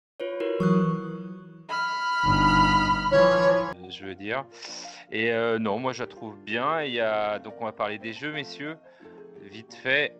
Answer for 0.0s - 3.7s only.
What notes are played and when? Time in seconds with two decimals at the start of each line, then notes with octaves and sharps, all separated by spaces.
0.20 F4 B4 C#5
0.40 E4 F#4 A#4
0.60 E3 F#3 C#6 D#6 F#6
1.69 B5 F6
2.24 G1 D#4
3.11 E3 F3 C#5